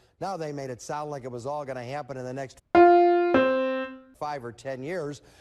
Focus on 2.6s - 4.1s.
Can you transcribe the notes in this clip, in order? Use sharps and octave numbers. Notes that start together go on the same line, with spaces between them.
F4
C4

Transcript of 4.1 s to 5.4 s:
five or 10 years,